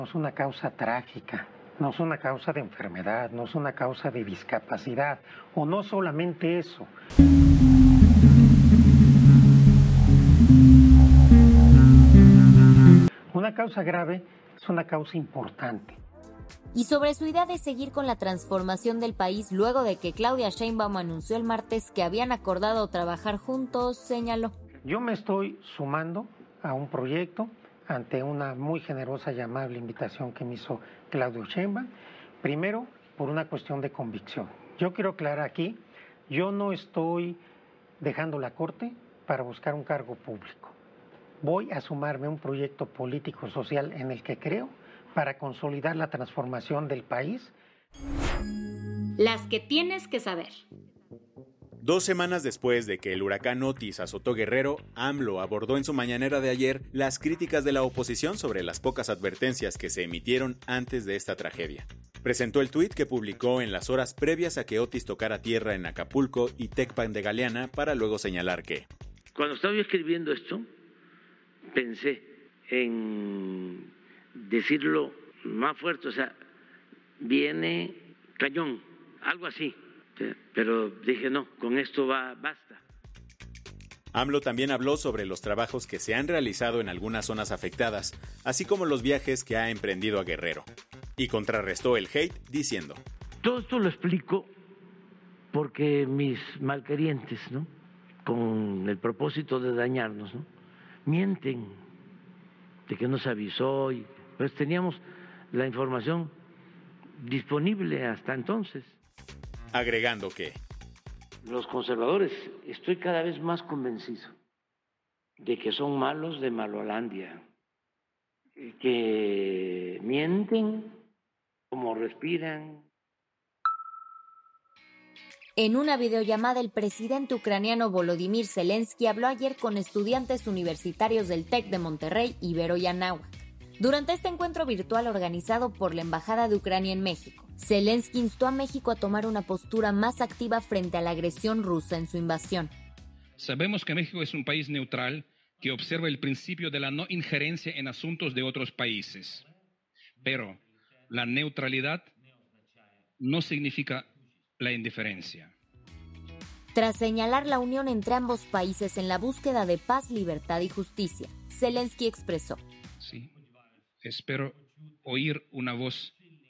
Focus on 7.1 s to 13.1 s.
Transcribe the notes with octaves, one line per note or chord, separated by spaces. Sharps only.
D#2 C#4
F1
F1 C4
F1
D#2 G#3
A#3
G#3
C#3 A#3
G#3
A#3
F1 G#3
A#3
G#3
D#2 A#3
G#3
A#3
C#3 G#3
A#3
G#3
C#3 A#3
G#3
A#3
C#3 G#3
A#3
C#3 G#3
F1 G#3
F1
C#3
D#2
A#3
C3 C4
C#2
C#2
C#2
C#2 A#3
C#2
C3
C#2
C3 G3
C3
C3
C3
F3